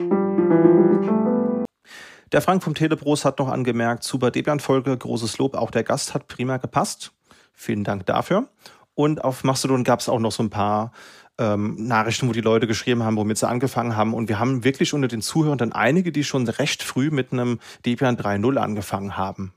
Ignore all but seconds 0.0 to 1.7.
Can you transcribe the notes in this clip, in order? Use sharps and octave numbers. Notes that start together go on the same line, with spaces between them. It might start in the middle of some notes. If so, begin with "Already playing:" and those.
Already playing: F3
G3
F3
E3
F3
G3
G3
A3
B3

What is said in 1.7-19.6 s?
Der Frank vom Telebros hat noch angemerkt, super Debian-Folge, großes Lob, auch der Gast hat prima gepasst. Vielen Dank dafür. Und auf Mastodon gab es auch noch so ein paar ähm, Nachrichten, wo die Leute geschrieben haben, womit sie angefangen haben. Und wir haben wirklich unter den Zuhörern dann einige, die schon recht früh mit einem Debian 3.0 angefangen haben.